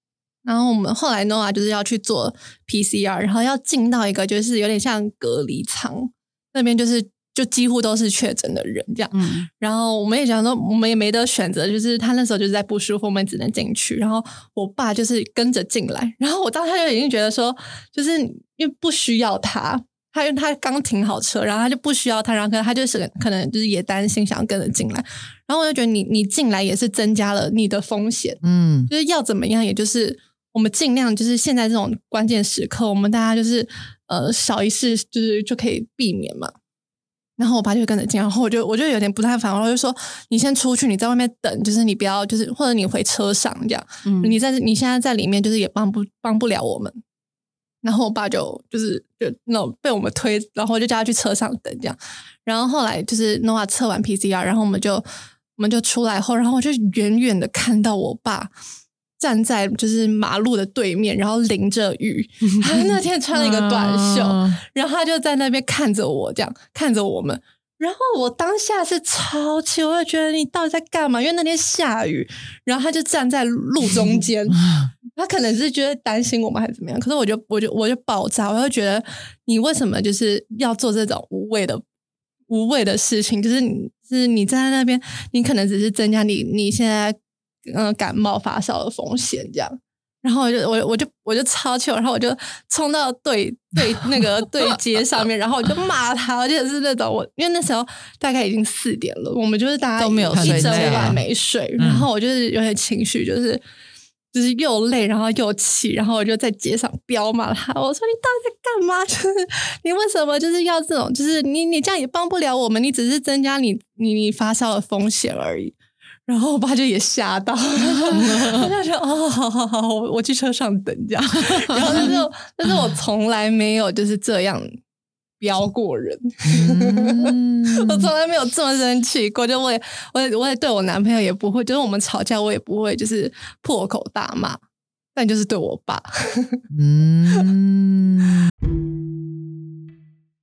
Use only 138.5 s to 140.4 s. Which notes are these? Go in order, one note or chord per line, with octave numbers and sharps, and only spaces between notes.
D#3 E4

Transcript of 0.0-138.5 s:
然后我们后来 Noah 就是要去做 PCR，然后要进到一个就是有点像隔离舱，那边就是就几乎都是确诊的人这样。嗯，然后我们也想说，我们也没得选择，就是他那时候就是在不舒服，我们只能进去。然后我爸就是跟着进来，然后我当时就已经觉得说，就是因为不需要他，他因为他刚停好车，然后他就不需要他，然后可能他就是可能就是也担心想要跟着进来，然后我就觉得你你进来也是增加了你的风险，嗯，就是要怎么样，也就是我们尽量就是现在这种关键时刻，我们大家就是呃少一事，就是就可以避免嘛。然后我爸就跟着进，然后我就我就有点不太烦，我就说你先出去，你在外面等，就是你不要就是或者你回车上这样，嗯你在你现在在里面就是也帮不帮不了我们。然后我爸就就是就那种被我们推，然后就叫他去车上等这样。然后后来就是 Noah 测完 PCR，然后我们就我 们就出来后，然后我就远远的看到我爸站在就是马路的对面，然后淋着雨。他 那天穿了一个短袖，啊然后他就在那边看着我，这样看着我们。然后我当下是超气，我就觉得你到底在干嘛？因为那天下雨，然后他就站在路中间，他可能是觉得担心我们还是怎么样。可是我就我就我就爆炸，我就觉得你为什么就是要做这种无谓的无谓的事情？就是你是你站在那边，你可能只是增加你你现在嗯、呃感冒发烧的风险这样。然后我就我我就我就超气，然后我就冲到对对那个 对接上面，然后我就骂他，而且是那种我因为那时候大概已经四点了，我们就是大家都没有一整晚没睡，嗯然后我就是有点情绪，就是就是又累，然后又气，然后我就在街上飙骂他。我说：“你到底在干嘛？就是你为什么就是要这种？就是你你这样也帮不了我们，你只是增加你你你发烧的风险而已。”然后我爸就也吓到， 他就说：“哦，好好好，我我去车上等这样。”然后就是但是我从来没有就是这样飙过人。嗯 我从来没有这么生气过，就我也我也我也对我男朋友也不会，就是我们吵架我也不会就是破口大骂，但就是对我爸，嗯